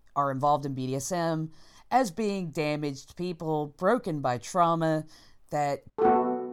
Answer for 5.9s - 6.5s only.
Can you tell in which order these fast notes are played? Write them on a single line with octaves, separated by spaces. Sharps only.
A4 F#4 B3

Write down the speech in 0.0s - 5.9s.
are involved in BDSM as being damaged people broken by trauma that